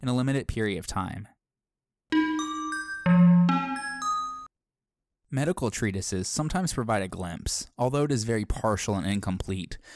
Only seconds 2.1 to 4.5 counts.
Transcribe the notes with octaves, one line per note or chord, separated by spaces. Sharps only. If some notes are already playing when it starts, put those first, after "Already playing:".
D#4
D6
G6
F3
C4
G#6
D#6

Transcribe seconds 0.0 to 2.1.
in a limited period of time.